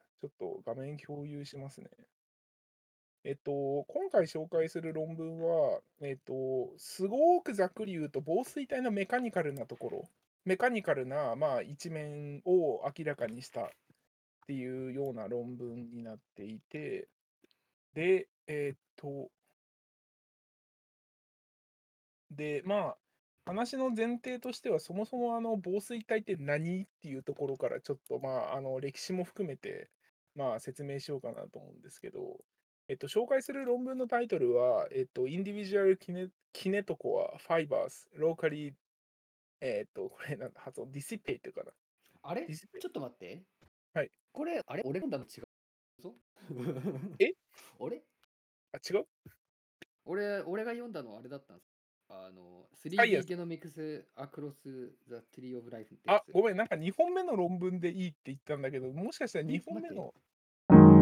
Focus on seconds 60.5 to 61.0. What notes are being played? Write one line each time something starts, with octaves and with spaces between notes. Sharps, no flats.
F#2 D#3 G#3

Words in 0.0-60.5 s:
ちょっと画面共有しますね。えっと、今回紹介する論文は、えっと、すごくざっくり言うと、防水体のメカニカルなところ、メカニカルな、まあ、一面を明らかにしたっていうような論文になっていて、で、えっと、で、まあ、話の前提としては、そもそもあの防水体って何っていうところからちょっと、まあ、あの歴史も含めて、まあ、説明しようかなと思うんですけど、えっと、紹介する論文のタイトルは、えっと、Individual Kinetocoa Fibers Locally、えっと、これなんだ、発音、Dissipate かな。あれ？ちょっと待って。はい。これ、あれ？俺読んだの違う？ぞえ？あれ？あ、違う？俺俺が読んだのはあれだったんです。あの、あいや 3D ゲノミクスアクロス・ザ・トリー・オブ・ライフってやつ。、あごめん、なんか2本目の論文でいいって言ったんだけど、もしかしたら2本目えの、